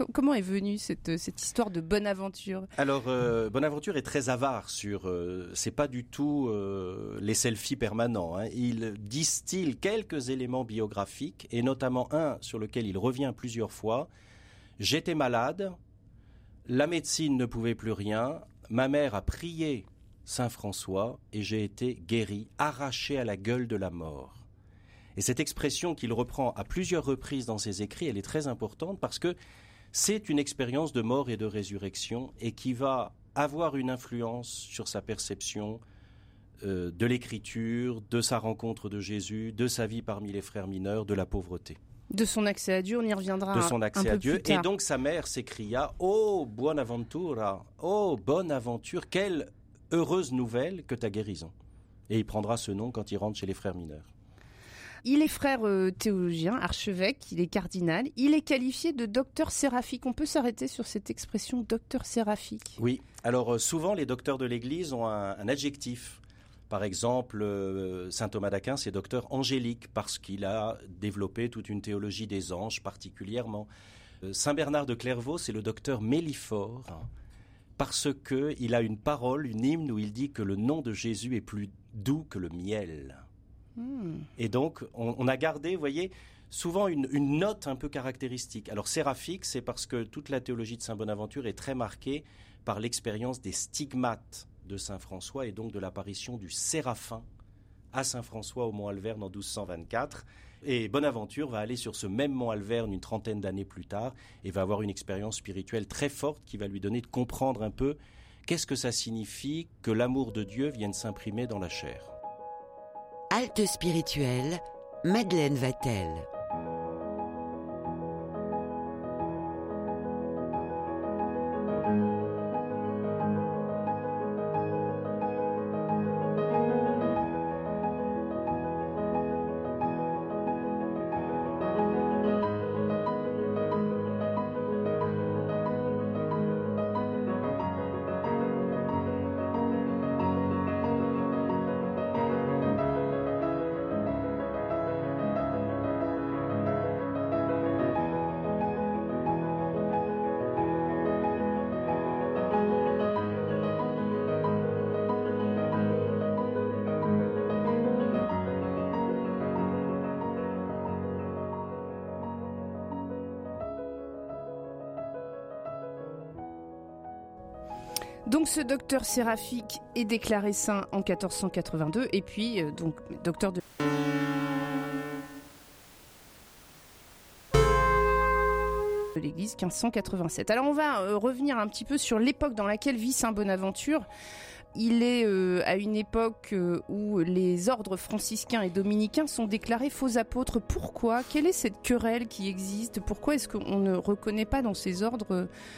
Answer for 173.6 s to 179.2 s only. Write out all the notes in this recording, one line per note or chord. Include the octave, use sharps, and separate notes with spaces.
D3 C#4
A1 C#3 G#4 A4 C5